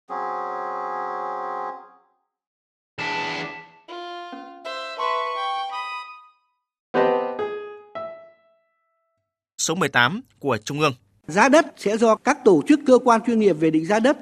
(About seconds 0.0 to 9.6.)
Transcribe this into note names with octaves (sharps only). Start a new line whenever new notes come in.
F#3 C4 C#4 G#4
E2 D4 A5 B6 E7
F4
C#4
C5 E5
B4 E5 A5 C6 C#6
G5
B5 D#6
B3 C4 G4 B4 D#5 A5
G#4
E5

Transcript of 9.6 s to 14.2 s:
số 18 của Trung ương. Giá đất sẽ do các tổ chức cơ quan chuyên nghiệp về định giá đất